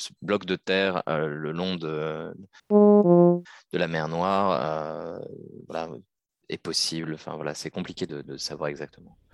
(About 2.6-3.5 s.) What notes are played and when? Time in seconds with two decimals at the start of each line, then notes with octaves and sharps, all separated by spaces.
2.71 G#3
3.04 F3